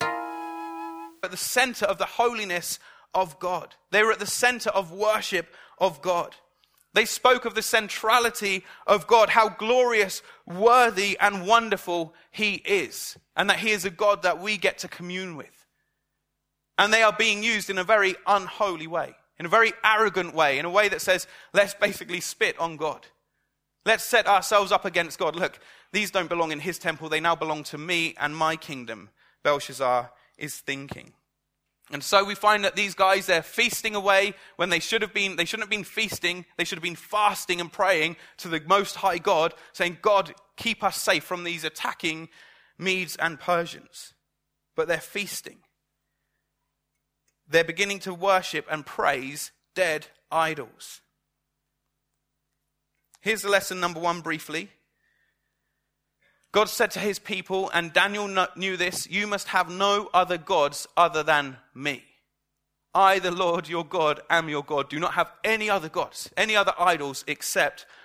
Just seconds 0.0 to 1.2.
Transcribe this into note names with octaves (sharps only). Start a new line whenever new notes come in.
E4 F4 A#4 D#5 F5 G#5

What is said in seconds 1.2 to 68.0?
at the center of the holiness of God. They were at the center of worship of God. They spoke of the centrality of God, how glorious, worthy, and wonderful He is, and that He is a God that we get to commune with. And they are being used in a very unholy way, in a very arrogant way, in a way that says, let's basically spit on God. Let's set ourselves up against God. Look, these don't belong in his temple, they now belong to me and my kingdom, Belshazzar is thinking. And so we find that these guys, they're feasting away when they should have been, they shouldn't have been feasting. They should have been fasting and praying to the Most High God, saying, God, keep us safe from these attacking Medes and Persians. But they're feasting. They're beginning to worship and praise dead idols. Here's the lesson number one briefly. God said to his people, and Daniel knew this, you must have no other gods other than me. I, the Lord your God, am your God. Do not have any other gods, any other idols except